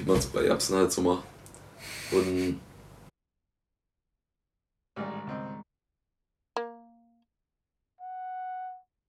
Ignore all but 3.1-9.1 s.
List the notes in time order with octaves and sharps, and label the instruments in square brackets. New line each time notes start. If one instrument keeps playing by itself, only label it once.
[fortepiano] A1 G#3 D5 [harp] G#2 D#3 G3
[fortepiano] C#2 C4 D#5
[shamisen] A#3
[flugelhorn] F#5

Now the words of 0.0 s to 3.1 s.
man es bei Erbsen halt so macht. Und